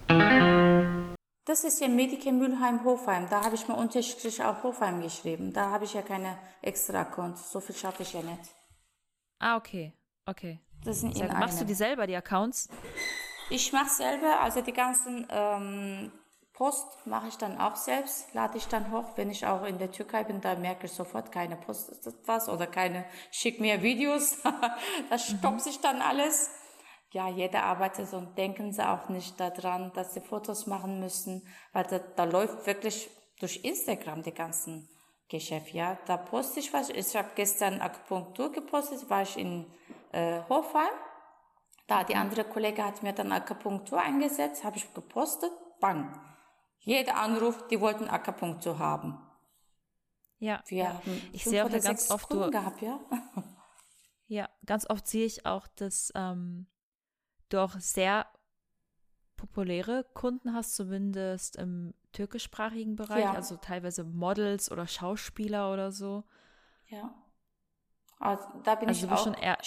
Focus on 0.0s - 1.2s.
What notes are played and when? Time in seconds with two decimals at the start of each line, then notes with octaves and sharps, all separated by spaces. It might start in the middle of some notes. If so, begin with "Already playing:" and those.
0.10 E3
0.20 G#3
0.30 C4
0.40 F3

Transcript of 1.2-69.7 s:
Das ist ja Medike Mülheim Hofheim. Da habe ich mal unterschiedlich auch Hofheim geschrieben. Da habe ich ja keine extra Account. So viel schaffe ich ja nicht. Ah, okay. Okay. Das sind Sehr, machst du die selber, die Accounts? Ich mache selber, also die ganzen ähm, Post mache ich dann auch selbst, lade ich dann hoch. Wenn ich auch in der Türkei bin, da merke ich sofort, keine Post ist was oder keine, schick mir Videos. das stoppt mhm. sich dann alles ja, jeder arbeitet und denken sie auch nicht daran, dass sie Fotos machen müssen, weil da, da läuft wirklich durch Instagram die ganzen Geschäft, ja. Da poste ich was. Ich habe gestern Akupunktur gepostet, war ich in äh, Hofheim. Da die andere Kollege hat mir dann Akupunktur eingesetzt, habe ich gepostet, bang. Jeder Anruf, die wollten Akupunktur haben. Ja, wir ja. haben ich sehe auch ganz oft gehabt, ja. ja, ganz oft sehe ich auch, dass ähm, doch sehr populäre Kunden hast, zumindest im türkischsprachigen Bereich, ja. also teilweise Models oder Schauspieler oder so. Ja. Also da bin also ich auch